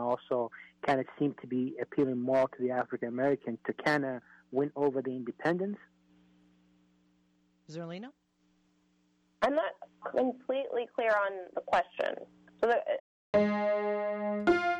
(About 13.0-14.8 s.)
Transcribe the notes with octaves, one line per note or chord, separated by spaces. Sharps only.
G#3
F4